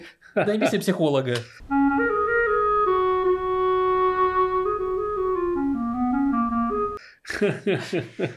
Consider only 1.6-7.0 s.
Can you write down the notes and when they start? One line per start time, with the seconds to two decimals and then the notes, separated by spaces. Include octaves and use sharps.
1.70 C#4
1.90 C#4
1.99 A#4
2.10 G#4
2.28 A#4
2.47 G#4
2.86 F#4
3.24 F#4
4.65 G#4
4.79 F#4
4.97 G#4
5.17 F#4
5.36 F4
5.55 C#4
5.74 A#3
5.94 B3
6.12 C#4
6.32 A#3
6.51 A#3
6.71 G#4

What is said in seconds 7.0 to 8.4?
В